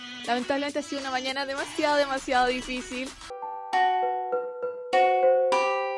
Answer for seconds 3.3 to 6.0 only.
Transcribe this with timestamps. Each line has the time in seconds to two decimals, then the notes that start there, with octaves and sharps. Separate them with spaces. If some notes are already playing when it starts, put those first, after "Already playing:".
Already playing: G4 B4
3.42 A5
3.73 F#4 A5
4.02 B4
4.32 B4
4.63 B4
4.93 F#4 C5
5.23 C5
5.52 G4 B5